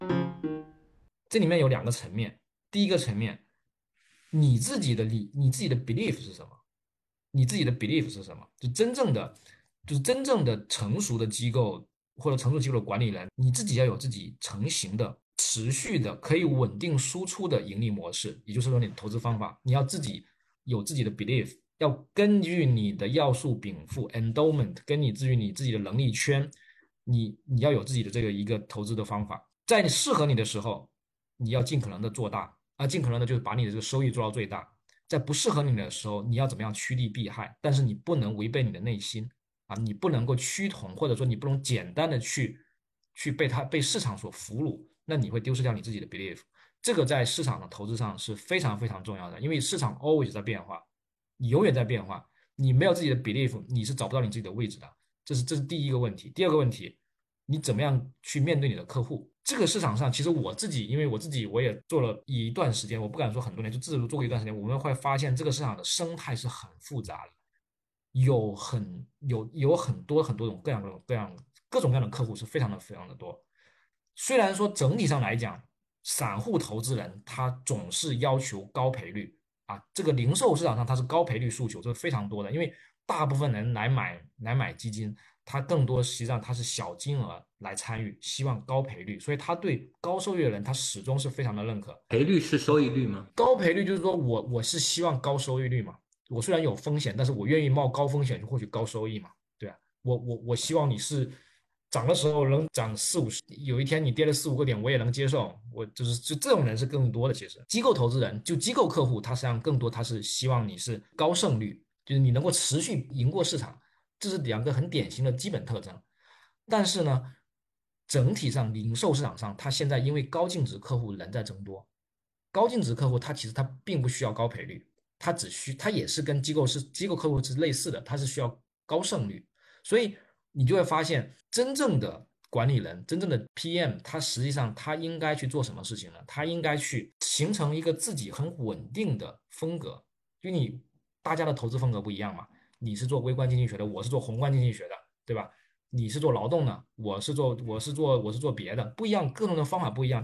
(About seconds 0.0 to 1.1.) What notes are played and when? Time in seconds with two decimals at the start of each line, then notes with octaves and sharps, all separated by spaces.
0.01 F#3
0.09 C#3 F3
0.44 D#3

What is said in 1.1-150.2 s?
这里面有两个层面。第一个层面，你自己的理你自己的 belief 是什么？你自己的 belief 是什么？就真正的就是真正的成熟的机构或者成熟机构的管理人，你自己要有自己成型的。持续的可以稳定输出的盈利模式，也就是说你的投资方法，你要自己 有自己的 belief，要根据你的要素禀赋 endowment，跟你至于你自己的能力圈，你你要有自己的这个一个投资的方法，在你适合你的时候，你要尽可能的做大啊，尽可能的就是把你的这个收益做到最大，在不适合你的时候，你要怎么样趋利避害，但是你不能违背你的内心啊，你不能够趋同，或者说你不能简单的去去被它被市场所俘虏。那你会丢失掉你自己的 belief，这个在市场的投资上是非常非常重要的，因为市场 always 在变化，你永远在变化，你没有自己的 belief，你是找不到你自己的位置的，这是这是第一个问题。第二个问题，你怎么样去面对你的客户？这个市场上，其实我自己，因为我自己我也做了一段时间，我不敢说很多年，就自如做过一段时间，我们会发现这个市场的生态是很复杂的，有很有有很多很多种各样各种各样各种各样的客户是非常的非常的多。虽然说整体上来讲，散户投资人他总是要求高赔率啊，这个零售市场上它是高赔率诉求，这是非常多的，因为大部分人来买来买基金，他更多实际上他是小金额来参与，希望高赔率，所以他对高收益的人他始终是非常的认可。赔率是收益率吗？高赔率就是说我我是希望高收益率嘛，我虽然有风险，但是我愿意冒高风险去获取高收益嘛，对啊，我我我希望你是。涨的时候能涨四五十，有一天你跌了四五个点，我也能接受。我就是就这种人是更多的。其实机构投资人就机构客户，他实际上更多他是希望你是高胜率，就是你能够持续赢过市场，这是两个很典型的基本特征。但是呢，整体上零售市场上，它现在因为高净值客户人在增多，高净值客户他其实他并不需要高赔率，他只需他也是跟机构是机构客户是类似的，他是需要高胜率，所以。你就会发现，真正的管理人，真正的 PM，他实际上他应该去做什么事情呢？他应该去形成一个自己很稳定的风格。就你大家的投资风格不一样嘛，你是做微观经济学的，我是做宏观经济学的，对吧？你是做劳动的，我是做我是做我是做别的，不一样，各种的方法不一样。